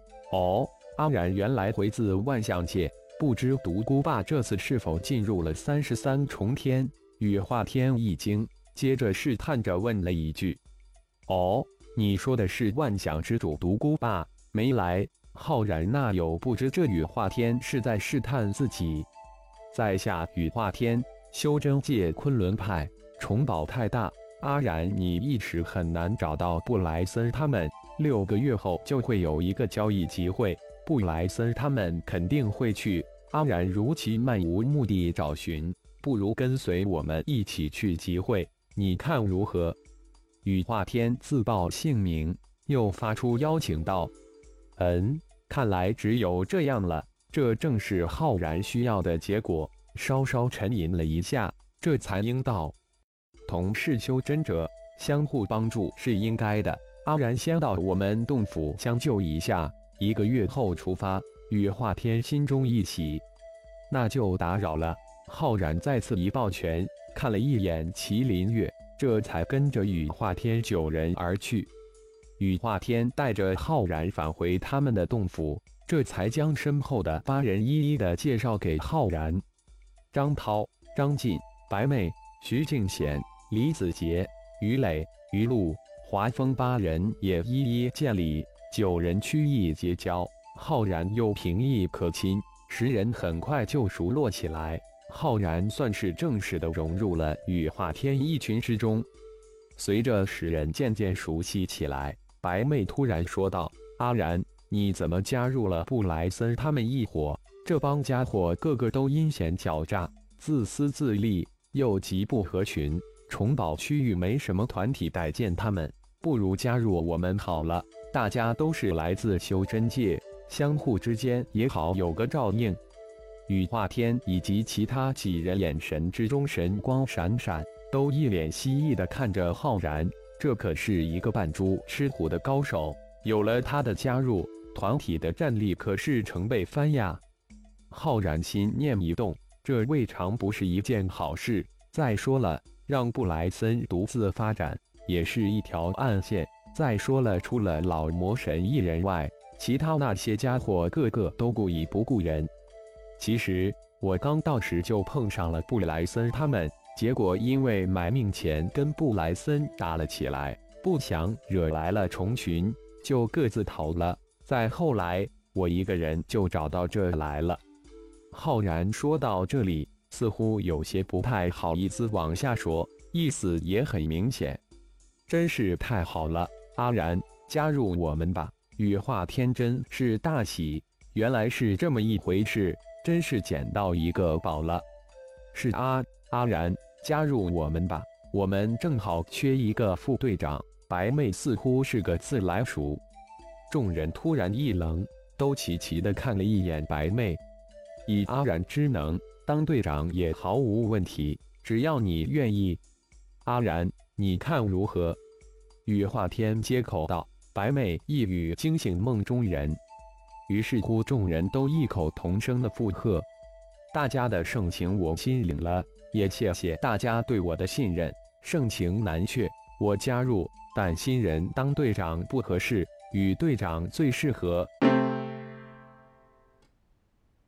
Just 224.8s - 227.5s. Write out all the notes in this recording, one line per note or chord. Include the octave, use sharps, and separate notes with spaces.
C3 A3 C4